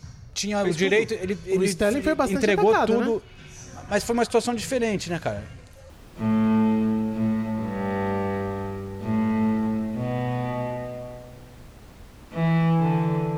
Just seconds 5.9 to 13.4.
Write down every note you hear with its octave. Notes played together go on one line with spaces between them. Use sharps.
A2
A2
G2
A2
B2
E3
D3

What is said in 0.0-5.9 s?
tinha Fez o direito, ele, ele Sterling foi bastante entregou atacado, né? tudo. Mas foi uma situação diferente, né, cara?